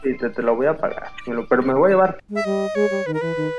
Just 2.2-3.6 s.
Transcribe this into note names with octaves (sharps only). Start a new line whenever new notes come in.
G#3
E5
G3 D#5
G#3 C#5
G3
D#3 B4
A#4
E3 B4
D#3